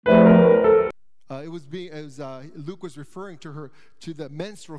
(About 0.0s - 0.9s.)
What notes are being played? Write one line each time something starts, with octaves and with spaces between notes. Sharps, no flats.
E2 C3 F3 A3 B4
A#4
A#4
A4